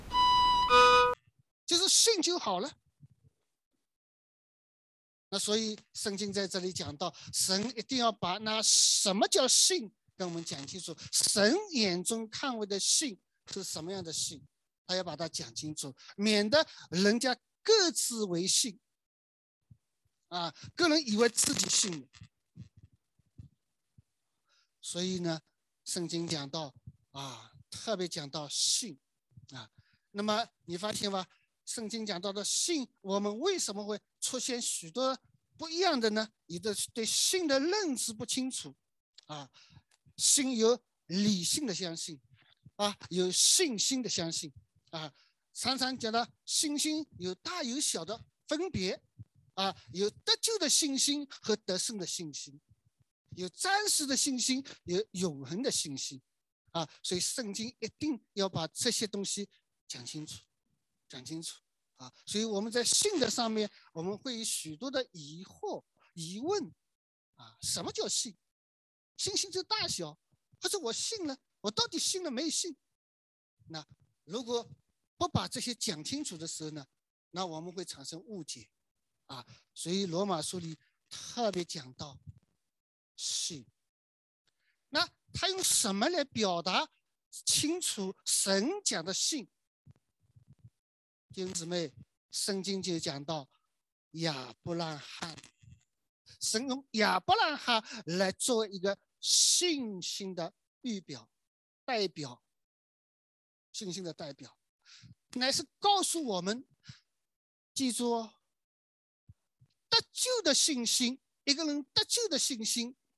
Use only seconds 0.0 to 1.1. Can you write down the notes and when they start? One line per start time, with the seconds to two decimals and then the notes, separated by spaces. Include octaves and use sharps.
0.13 B5
0.71 B4 D#6